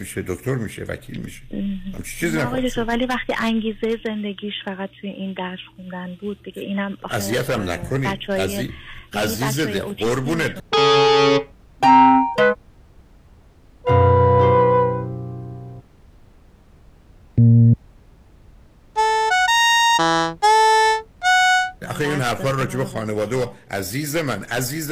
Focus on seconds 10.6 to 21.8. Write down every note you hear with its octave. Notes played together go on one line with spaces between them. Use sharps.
C#4 G#4 A4
C4 G5 A#5
G#3 B4
F#2 B2 B4 F5
E4 G4 C5
A#2
A4
F#5
A#5
E3
A4
F#5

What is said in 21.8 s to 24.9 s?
آخه این حرفا رو راجع به. خانواده و عزیز من عزیز